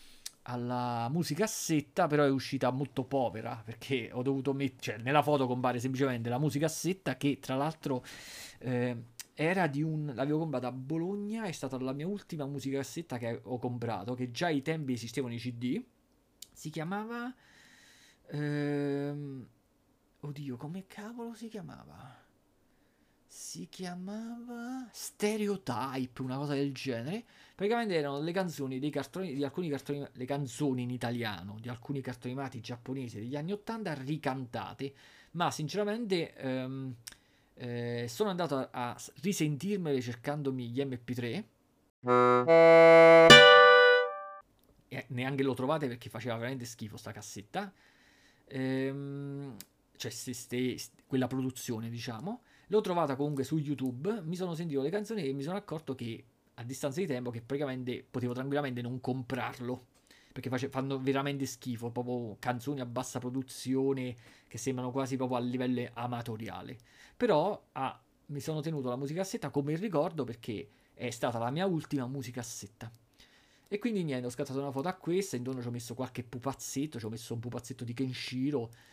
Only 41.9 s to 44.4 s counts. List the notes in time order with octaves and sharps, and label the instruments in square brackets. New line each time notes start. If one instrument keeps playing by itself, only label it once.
[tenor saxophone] B2
E3
[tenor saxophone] B4 [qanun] D5 G5